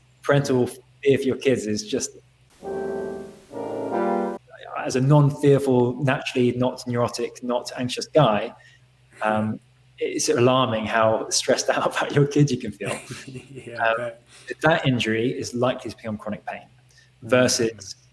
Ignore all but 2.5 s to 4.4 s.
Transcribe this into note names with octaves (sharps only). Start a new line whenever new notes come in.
G#1 E2 F#3 A3 G4
A1 A2 C#3 D4 D#4 A#4
G3 A#3 F4 G#4 B4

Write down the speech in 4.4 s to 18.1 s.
as a non-fearful, naturally not neurotic, not anxious guy. Um, it's alarming how stressed out about your kids you can feel. yeah, um, that injury is likely to become chronic pain versus